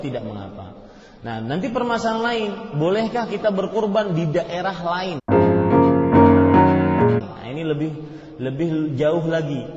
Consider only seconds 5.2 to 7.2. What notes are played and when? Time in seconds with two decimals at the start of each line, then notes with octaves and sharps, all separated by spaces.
5.28 G#1 F#2 F3 G#3
5.70 F#2 C#3 F3 A#3
6.12 F#1 F#2 D#3 A#3 C#4
6.54 F#2 D#3 F#3
6.98 A#2 G#3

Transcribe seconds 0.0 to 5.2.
Tidak mengapa. Nah nanti permasalahan lain. Bolehkah kita berkurban di daerah lain?